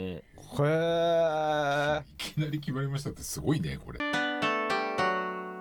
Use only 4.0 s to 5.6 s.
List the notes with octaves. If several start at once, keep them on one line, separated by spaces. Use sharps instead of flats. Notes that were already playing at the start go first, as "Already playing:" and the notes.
Already playing: D4 D5
B3 B4
A3 A4
G3 G4
F#3 F#4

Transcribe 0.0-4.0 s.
へえいきなり決まりましたってすごいねこれ。